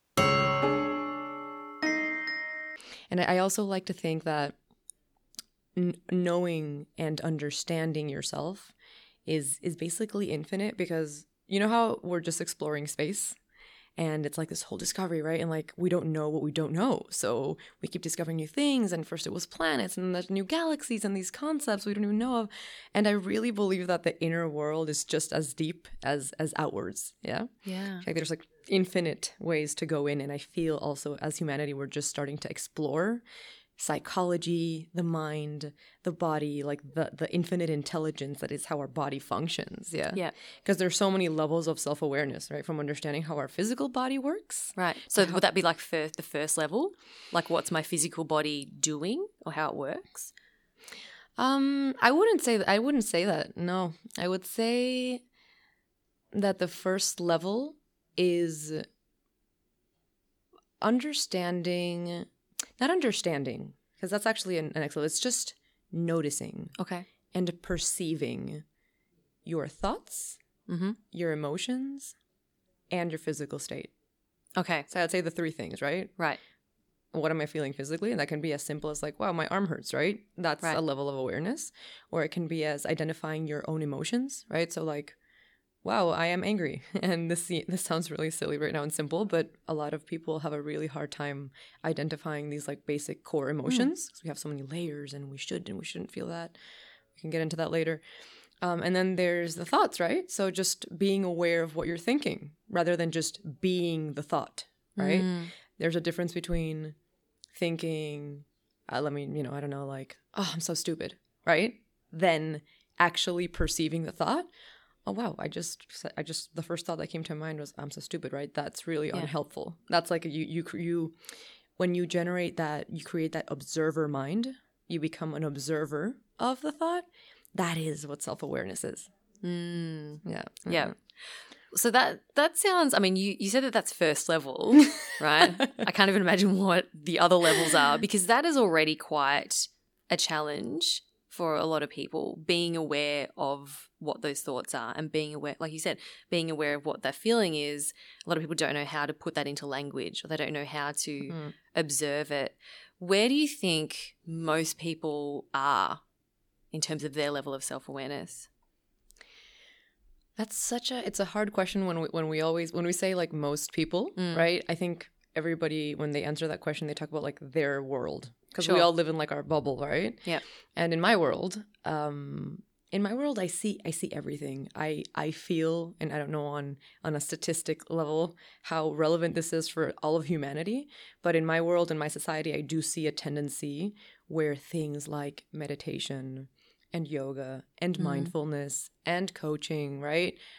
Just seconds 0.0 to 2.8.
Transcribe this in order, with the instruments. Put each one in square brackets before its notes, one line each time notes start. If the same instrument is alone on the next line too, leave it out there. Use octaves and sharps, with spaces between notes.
[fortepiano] C#2 [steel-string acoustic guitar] C#5 [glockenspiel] E6 C7 F#7
[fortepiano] D4 G#4
[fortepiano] D#4 [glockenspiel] A#6 C7
[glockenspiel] A#6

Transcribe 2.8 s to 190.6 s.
And I I also like to think that n- knowing and understanding yourself is is basically infinite because you know how we're just exploring space and it's like this whole discovery right? And like we don't know what we don't know. So we keep discovering new things and first it was planets and then there's new galaxies and these concepts we don't even know of. And i really believe that the inner world is just as deep as as outwards. Yeah? Yeah. like there's like infinite ways to go in and i feel also as humanity we're just starting to explore psychology the mind the body like the the infinite intelligence that is how our body functions yeah Yeah. because there's so many levels of self-awareness right from understanding how our physical body works Right. So, would that be like first, the first level? Like, what's my physical body doing or how it works? um i wouldn't say that i wouldn't say that no i would say that the first level is understanding not understanding because that's actually an, an excellent it's just noticing Okay. and perceiving your thoughts, Mm-hmm. your emotions, and your physical state. Okay. So I'd say the three things, right? Right. What am I feeling physically? And that can be as simple as like, wow, my arm hurts, right? That's Right. a level of awareness. Or it can be as identifying your own emotions, right? So like, wow, I am angry. And this this sounds really silly right now and simple, but a lot of people have a really hard time identifying these like basic core emotions. 'cause we have so many layers and we should and we shouldn't feel that. We can get into that later. Um, and then there's the thoughts, right? So just being aware of what you're thinking rather than just being the thought, right? There's a difference between thinking, uh, let me, you know, I don't know, like, oh, I'm so stupid, right? Then actually perceiving the thought. Oh wow! I just, I just, the first thought that came to mind was, "I'm so stupid," right? That's really Yeah. unhelpful. That's like you, you, you, when you generate that, you create that observer mind. You become an observer of the thought. That is what self awareness is. Mm. Yeah. Yeah. So that that sounds. I mean, you you said that that's first level, right? I can't even imagine what the other levels are because that is already quite a challenge for a lot of people. Being aware of what those thoughts are and being aware, like you said, being aware of what that feeling is. A lot of people don't know how to put that into language or they don't know how to Mm. observe it. Where do you think most people are in terms of their level of self awareness? That's such a it's a hard question when we when we always when we say like most people, Mm. right? I think everybody when they answer that question they talk about like their world because we all live in like our bubble, right? Yeah. And in my world, um in my world I see I see everything. I I feel and I don't know on on a statistic level how relevant this is for all of humanity, but in my world in my society I do see a tendency where things like meditation and yoga and Mhm. mindfulness and coaching, right?